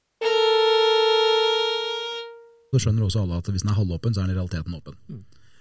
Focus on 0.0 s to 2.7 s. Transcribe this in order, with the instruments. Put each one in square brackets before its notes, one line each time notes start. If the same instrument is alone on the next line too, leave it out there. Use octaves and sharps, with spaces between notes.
[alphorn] A4 [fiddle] A#4